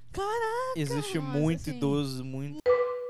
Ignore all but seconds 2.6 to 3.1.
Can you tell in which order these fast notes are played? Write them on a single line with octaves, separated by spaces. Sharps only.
B4 D6 C6